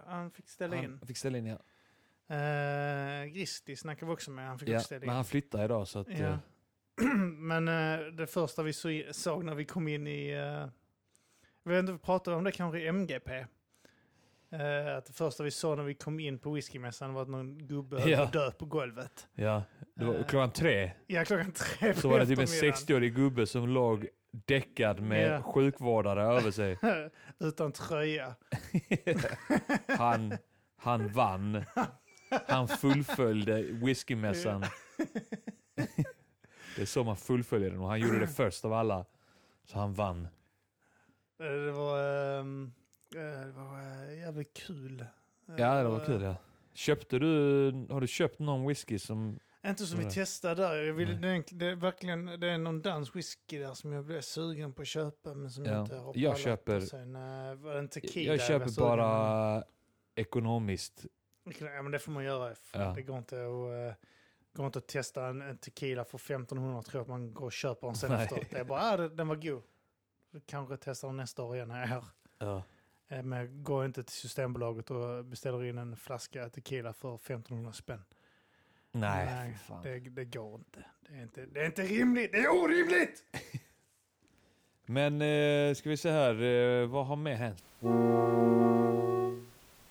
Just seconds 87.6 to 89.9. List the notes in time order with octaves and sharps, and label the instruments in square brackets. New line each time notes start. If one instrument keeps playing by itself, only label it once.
[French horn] A#2 [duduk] A#3 [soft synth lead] F#4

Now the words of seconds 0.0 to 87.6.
Han fick ställa in. Han fick ställa in, ja. Uh, Gristi snackade vi också med, han fick ja. Men han flyttar idag så att... Ja. eh, Men eh, det första vi så, såg när vi kom in i... Uh, vi vet inte, vi pratade om det kanske i MGP. Eh, att det första vi såg när vi kom in på whiskymässan var att någon gubbe höll Ja. dö på golvet. ja. Det var Eh. klockan tre. Ja, klockan tre Så var det typ en eftermiddagen. 60-årig gubbe som låg däckad med Ja. sjukvårdare över sig. Utan tröja. Han, han vann. Han fullföljde whiskymässan. Det är så man fullföljer den och han gjorde det först av alla. Så han vann. Eh, Det var, ehm, eh, det var eh, jävligt kul. Ja, det var kul ja. Köpte du, har du köpt någon whisky som... Inte som vi testade där. Jag vill, det, är, det är verkligen det är någon dansk whisky där som jag blev sugen på att köpa men som Ja. jag inte har Jag köper- Sen var det en tequila Jag blev köper bara ekonomiskt. Ja men det får man göra. Ja. Det går inte att... eh, går inte att testa en, en tequila för 1500 tror jag att man går och köper den sen Nej. efteråt. Det är bara, det, den var god. Kanske testar den nästa år igen när jag är här. Ja. Eh, Men jag går inte till Systembolaget och beställer in en flaska tequila för 1500 spänn. Nej, fan. det, det går inte. Det är inte. det är inte rimligt, det är orimligt! Men eh, ska vi se här, eh, vad har mer hänt?